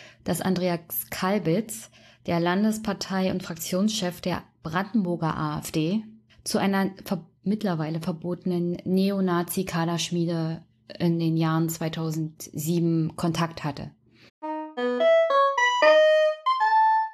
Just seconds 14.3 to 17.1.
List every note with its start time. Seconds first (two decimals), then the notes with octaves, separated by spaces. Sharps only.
14.43 D#4
14.77 B3
15.00 E5
15.30 C#5
15.57 B5
15.82 D#5
16.46 C6
16.60 A5